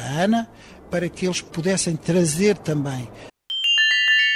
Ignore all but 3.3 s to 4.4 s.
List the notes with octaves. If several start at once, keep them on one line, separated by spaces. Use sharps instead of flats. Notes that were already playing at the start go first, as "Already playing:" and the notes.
G7
F7
A6
B6
A6
C#7